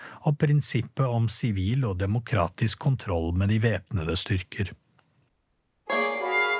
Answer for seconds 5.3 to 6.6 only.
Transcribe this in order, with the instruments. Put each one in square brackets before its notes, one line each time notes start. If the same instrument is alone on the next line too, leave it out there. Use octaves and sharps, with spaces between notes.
[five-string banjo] A#3 C#5 [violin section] G#4 D5 [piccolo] C7
[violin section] F#4 G#4 [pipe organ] F5 [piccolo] B5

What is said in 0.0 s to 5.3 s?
og prinsippet om sivil og demokratisk kontroll med de væpnede styrker.